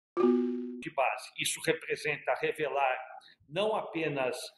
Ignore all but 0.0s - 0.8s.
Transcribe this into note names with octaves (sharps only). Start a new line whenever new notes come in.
B3 F4 F#4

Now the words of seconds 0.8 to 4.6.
de base. Isso representa revelar não apenas